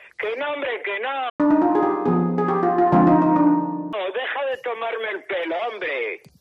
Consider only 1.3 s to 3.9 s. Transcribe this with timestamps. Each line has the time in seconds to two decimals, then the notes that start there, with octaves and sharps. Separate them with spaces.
1.40 D4
1.50 D#4
1.62 F4
1.75 G#4
1.83 G4
2.05 F3 B3 G#4
2.38 G#4
2.48 G4
2.63 F4
2.78 F4
2.92 D3 F3 G#3 C4 F4
3.07 D#4
3.22 D#4
3.36 D4